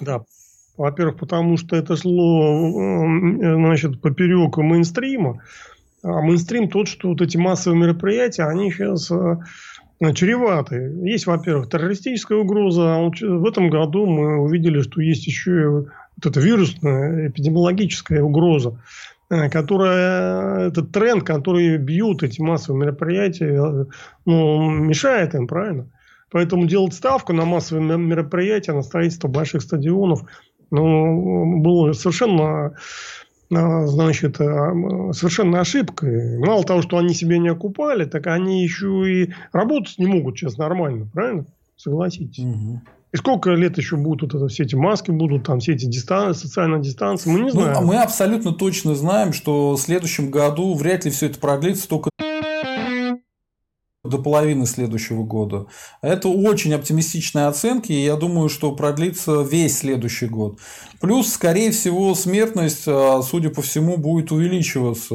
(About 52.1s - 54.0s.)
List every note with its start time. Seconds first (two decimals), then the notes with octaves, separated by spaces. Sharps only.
52.21 D#4
52.42 D#4
52.64 C4
52.77 A3
52.85 B3